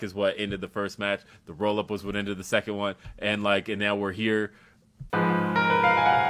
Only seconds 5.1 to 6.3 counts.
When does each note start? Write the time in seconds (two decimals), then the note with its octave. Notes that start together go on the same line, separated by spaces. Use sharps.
5.13 G#2 F3 G#3 B4
5.56 A#4
5.70 B4
5.84 F5
5.97 G#5
6.06 F#5
6.13 F5